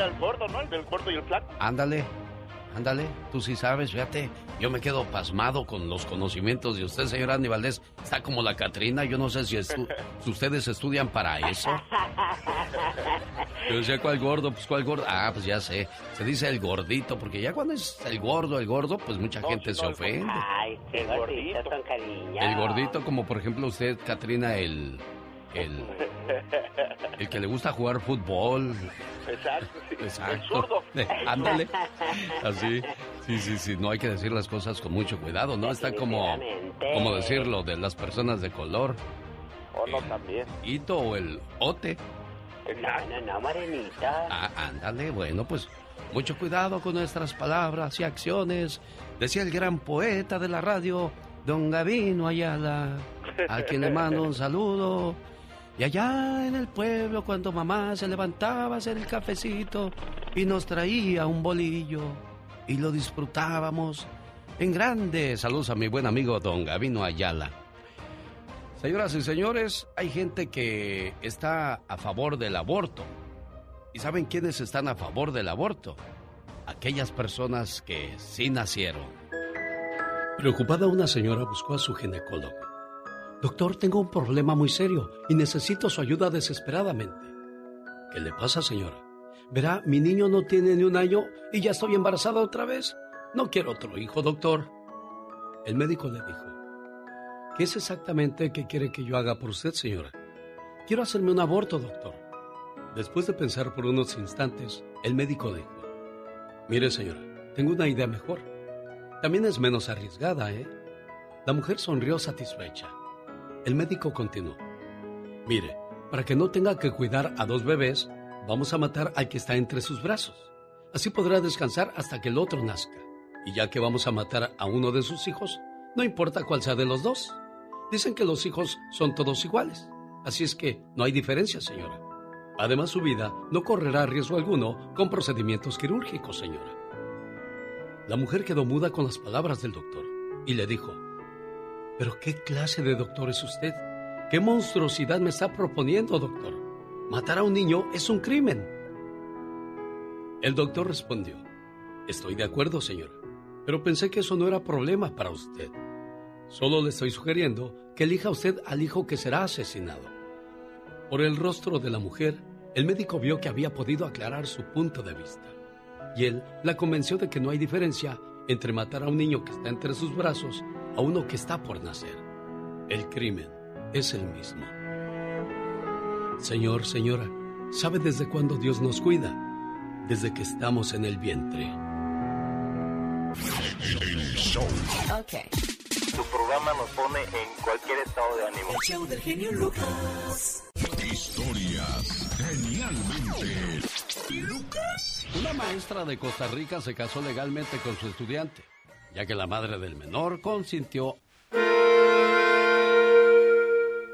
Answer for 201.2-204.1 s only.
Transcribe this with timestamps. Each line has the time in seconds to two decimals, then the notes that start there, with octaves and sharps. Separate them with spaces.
201.54 A3 F4 A#4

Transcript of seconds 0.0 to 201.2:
era el gordo, ¿no? El del gordo y el flaco. Ándale, ándale, tú sí sabes, fíjate. Yo me quedo pasmado con los conocimientos de usted, señor Andy Valdés. Está como la Catrina, yo no sé si, estu- si ustedes estudian para eso. Yo decía, ¿cuál gordo? Pues, ¿cuál gordo? Ah, pues ya sé. Se dice el gordito, porque ya cuando es el gordo, el gordo, pues mucha No, gente se ofende. Ay, qué El gordito. son. El gordito, como por ejemplo usted, Catrina, el. El, el que le gusta jugar fútbol. Exacto, sí. El Exacto. zurdo. Ándale. Así. Sí, sí, sí. No hay que decir las cosas con mucho cuidado, ¿no? Está como. Como decirlo de las personas de color. Oh, no, también. Hito o el ote. Exacto. No, no, no, morenita. Ah, ándale, bueno, pues mucho cuidado con nuestras palabras y acciones. Decía el gran poeta de la radio, don Gavino Ayala, a quien le mando un saludo. Y allá en el pueblo, cuando mamá se levantaba a hacer el cafecito y nos traía un bolillo y lo disfrutábamos en grande. Saludos a mi buen amigo don Gavino Ayala. Señoras y señores, hay gente que está a favor del aborto. ¿Y saben quiénes están a favor del aborto? Aquellas personas que sí nacieron. Preocupada una señora buscó a su ginecólogo. Doctor, tengo un problema muy serio y necesito su ayuda desesperadamente. ¿Qué le pasa, señora? Verá, mi niño no tiene ni un año y ya estoy embarazada otra vez. No quiero otro hijo, doctor. El médico le dijo, ¿qué es exactamente que quiere que yo haga por usted, señora? Quiero hacerme un aborto, doctor. Después de pensar por unos instantes, el médico dijo, Mire, señora, tengo una idea mejor. También es menos arriesgada, ¿eh? La mujer sonrió satisfecha. El médico continuó. Mire, para que no tenga que cuidar a dos bebés, vamos a matar al que está entre sus brazos. Así podrá descansar hasta que el otro nazca. Y ya que vamos a matar a uno de sus hijos, no importa cuál sea de los dos. Dicen que los hijos son todos iguales. Así es que no hay diferencia, señora. Además, su vida no correrá riesgo alguno con procedimientos quirúrgicos, señora. La mujer quedó muda con las palabras del doctor y le dijo, ¿Pero qué clase de doctor es usted? ¿Qué monstruosidad me está proponiendo, doctor? Matar a un niño es un crimen. El doctor respondió, Estoy de acuerdo, señora, pero pensé que eso no era problema para usted. Solo le estoy sugiriendo que elija usted al hijo que será asesinado. Por el rostro de la mujer, el médico vio que había podido aclarar su punto de vista. Y él la convenció de que no hay diferencia entre matar a un niño que está entre sus brazos a uno que está por nacer. El crimen es el mismo. Señor, señora, ¿sabe desde cuándo Dios nos cuida? Desde que estamos en el vientre. El show. Ok. Tu programa nos pone en cualquier estado de ánimo. El show del genio Lucas. Historias genialmente Lucas. Una maestra de Costa Rica se casó legalmente con su estudiante, ya que la madre del menor consintió